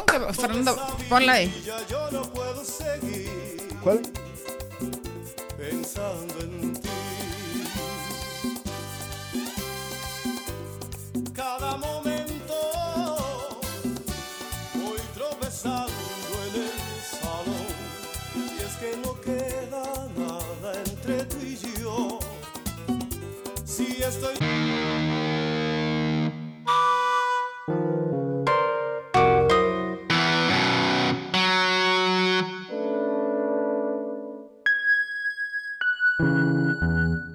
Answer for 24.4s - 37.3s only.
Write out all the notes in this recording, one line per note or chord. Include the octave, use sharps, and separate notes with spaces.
D#3 A#3
B4 D6
D#3 F3
B4
C#3
A#4 C5 D5 C6
C2 F2 G3 F#4 A#4 D6
F#3 E4 C5 D#6 A#6
E2 E3
F#2 B2
F#3
A3 C#4 D4 B4
G#6
F#6
C#3 E3
E2